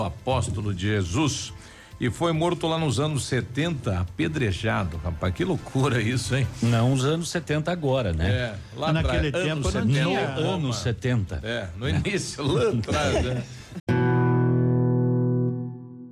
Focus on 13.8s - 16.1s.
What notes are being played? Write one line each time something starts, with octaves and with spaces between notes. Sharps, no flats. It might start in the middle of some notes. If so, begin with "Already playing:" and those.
B2 E3